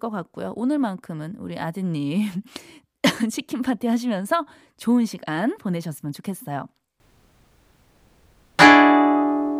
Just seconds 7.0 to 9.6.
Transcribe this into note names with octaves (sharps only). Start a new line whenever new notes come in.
D4 E4 F#4 G#4 D5 D#5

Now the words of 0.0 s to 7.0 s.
것 같고요. 오늘만큼은 우리 아드님 치킨 파티 하시면서 좋은 시간 보내셨으면 좋겠어요.